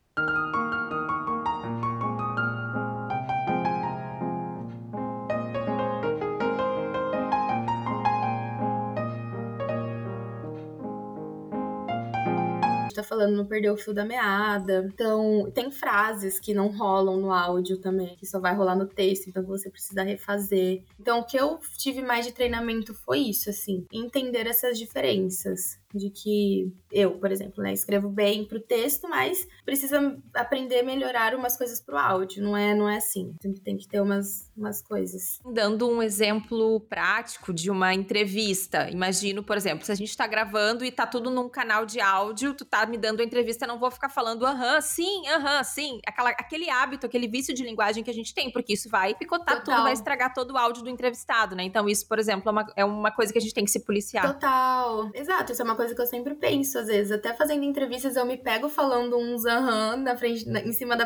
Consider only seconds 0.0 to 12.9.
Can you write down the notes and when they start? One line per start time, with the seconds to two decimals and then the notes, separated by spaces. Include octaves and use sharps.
0.17 D#3 F6
0.28 F6
0.36 D#6
0.54 A#3 C#6
0.72 F6
0.91 D#3 D#6
1.09 C#6
1.27 A#3 C#6
1.46 A#5
1.63 A#2
1.83 C#6
2.01 G#3 C4 C#6
2.19 D#6
2.37 A#2 F6
2.73 G#3 C4
3.10 C3 G5
3.29 G5
3.47 F3 G#3 C4 G5
3.65 G#5
3.83 C3 A#5
4.20 F3 G#3 C4
4.56 A#2
4.93 G#3 C4
5.30 A#2 D#5
5.54 C#5
5.67 G#3 C4
5.79 C5
6.03 D#3 A#4
6.21 G#4
6.40 G#3 C4 A#4
6.59 C5
6.77 D#3
6.94 C5
7.13 G#3 C4 D#5
7.32 G#5
7.49 A#2 G5
7.68 A#5
7.86 G#3 C4 C6
8.05 G#5
8.23 A#2 G5
8.59 G#3 C4
8.96 A#2 D#5
9.33 G3 A#3
9.60 C#5
9.69 A#2 D#5
10.05 G3 A#3
10.43 D#3
10.79 G#3 C4
11.16 D#3
11.52 G#3 C4
11.88 A#2 F5
12.14 G5
12.26 F3 G#3 C4
12.38 G5
12.62 A#2 G#5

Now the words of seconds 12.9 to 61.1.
está falando, não perder o fio da meada. Então, tem frases que não rolam no áudio também, que só vai rolar no texto, então você precisa refazer. Então, o que eu tive mais de treinamento foi isso, assim, entender essas diferenças de que eu, por exemplo, né, escrevo bem pro texto, mas precisa aprender a melhorar umas coisas pro áudio, não é, não é assim. Sempre tem que ter umas, umas coisas. Dando um exemplo prático de uma entrevista, imagino, por exemplo, se a gente tá gravando e tá tudo num canal de áudio, tu tá me dando a entrevista, eu não vou ficar falando aham, sim, aham, sim, Aquela, aquele hábito, aquele vício de linguagem que a gente tem, porque isso vai picotar Total. tudo, vai estragar todo o áudio do entrevistado, né? Então isso, por exemplo, é uma, é uma coisa que a gente tem que se policiar. Total. Exato, isso é uma coisa que eu sempre penso, às vezes. Até fazendo entrevistas, eu me pego falando uns aham na frente, na, em cima da